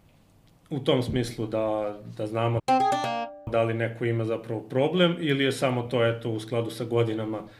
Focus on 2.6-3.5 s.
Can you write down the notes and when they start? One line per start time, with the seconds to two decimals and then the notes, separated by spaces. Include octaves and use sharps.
2.68 C4
2.80 G#4
2.92 D4
3.04 A#3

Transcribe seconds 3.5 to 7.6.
da li neko ima zapravo problem ili je samo to eto u skladu sa godinama